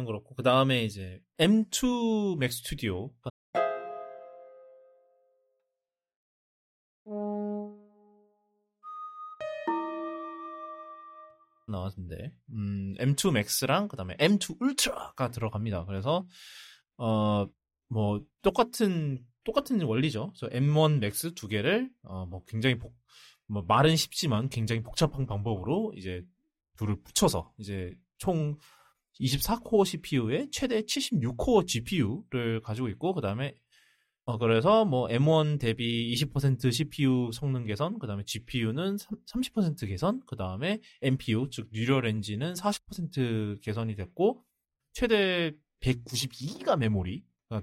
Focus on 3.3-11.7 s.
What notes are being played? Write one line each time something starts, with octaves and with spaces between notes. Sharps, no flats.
G#4 C5 E5 F5
G#3
D#6
D5 D#5
E4 D6